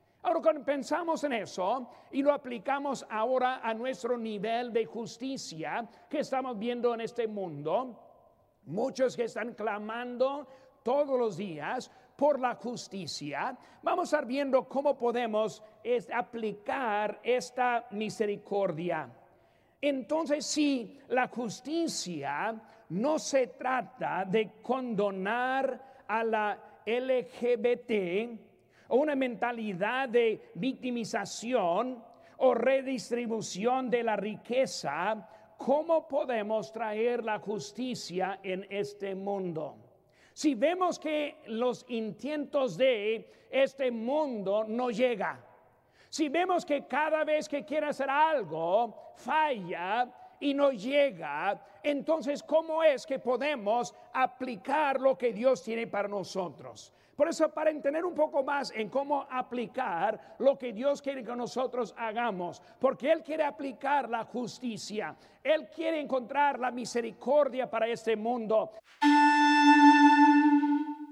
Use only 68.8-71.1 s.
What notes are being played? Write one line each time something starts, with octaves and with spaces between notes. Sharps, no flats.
D4 A5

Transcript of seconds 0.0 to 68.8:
Ahora, cuando pensamos en eso y lo aplicamos ahora a nuestro nivel de justicia que estamos viendo en este mundo, muchos que están clamando todos los días por la justicia, vamos a estar viendo cómo podemos aplicar esta misericordia. Entonces, si la justicia no se trata de condonar a la LGBT o una mentalidad de victimización o redistribución de la riqueza, ¿cómo podemos traer la justicia en este mundo? Si vemos que los intentos de este mundo no llegan, si vemos que cada vez que quiere hacer algo falla y no llega, entonces ¿cómo es que podemos aplicar lo que Dios tiene para nosotros? Por eso, para entender un poco más en cómo aplicar lo que Dios quiere que nosotros hagamos, porque Él quiere aplicar la justicia, Él quiere encontrar la misericordia para este mundo.